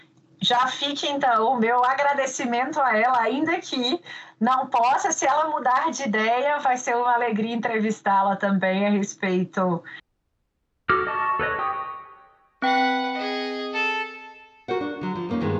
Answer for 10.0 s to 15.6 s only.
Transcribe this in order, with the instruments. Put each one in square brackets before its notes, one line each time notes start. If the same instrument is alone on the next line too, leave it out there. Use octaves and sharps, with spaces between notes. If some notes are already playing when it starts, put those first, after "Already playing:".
[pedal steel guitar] F#4 A4 D6 F6
D#5 A5 C#6
A4 B4 C#5 D#5
G4 G5 C#6 D#6
[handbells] C4 G5 [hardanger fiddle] B4 F#5
[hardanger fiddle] G#4 D#5
A4
[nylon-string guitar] F#4 A#4 C5 F#5
D4
D3 F#3
F3
F2 G#3 A#3 C4 C#4 D#4
G2 D#3 G#3 A#3 B3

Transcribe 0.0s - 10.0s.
já fique então o meu agradecimento a ela, ainda que não possa, se ela mudar de ideia, vai ser uma alegria entrevistá-la também a respeito